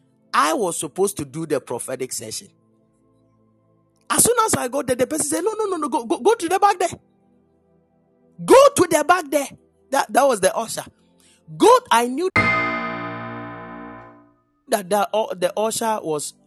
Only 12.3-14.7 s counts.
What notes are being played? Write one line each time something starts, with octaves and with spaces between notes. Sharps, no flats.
A#1 D#6 C7